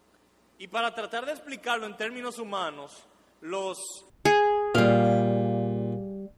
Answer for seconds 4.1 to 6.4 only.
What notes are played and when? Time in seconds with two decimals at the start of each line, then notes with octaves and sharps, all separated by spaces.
4.25 G#4
4.75 A#2 G3 F5